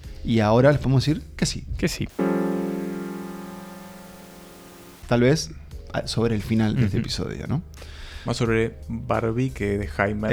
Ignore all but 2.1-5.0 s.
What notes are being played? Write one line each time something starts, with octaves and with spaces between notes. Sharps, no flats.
F3 G3 C#4 A4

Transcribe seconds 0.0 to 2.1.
Y ahora les podemos decir que sí. Que sí.